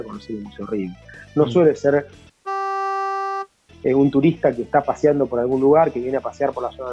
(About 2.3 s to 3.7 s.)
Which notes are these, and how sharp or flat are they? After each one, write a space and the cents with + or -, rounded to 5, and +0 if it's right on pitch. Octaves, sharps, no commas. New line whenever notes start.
G4 -5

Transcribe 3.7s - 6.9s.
un turista que está paseando por algún lugar, que viene a pasear por la zona